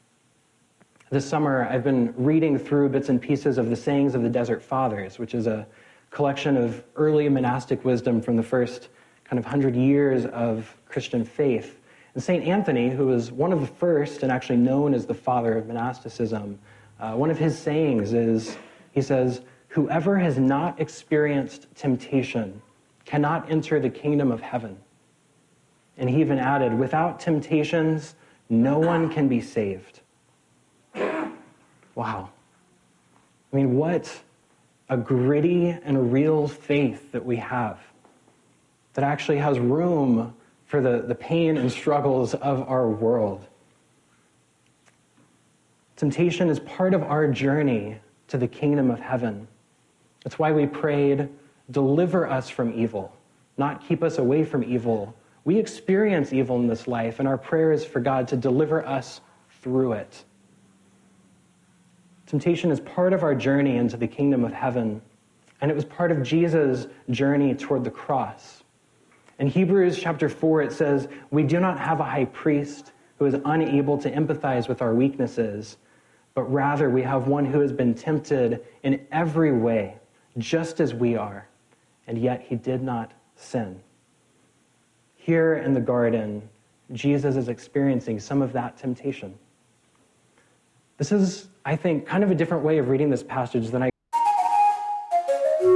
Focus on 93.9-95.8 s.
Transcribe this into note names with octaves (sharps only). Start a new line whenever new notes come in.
A#5
G#5
F#5
A#5
G#5
F5
C#5
D#5
F#4